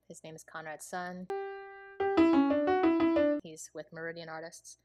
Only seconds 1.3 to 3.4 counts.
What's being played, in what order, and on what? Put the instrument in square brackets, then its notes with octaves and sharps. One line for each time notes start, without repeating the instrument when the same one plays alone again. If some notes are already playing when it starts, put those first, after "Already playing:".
Already playing: [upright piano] G4
G4
E4
C#4
D4
F#4
E4
E4
D4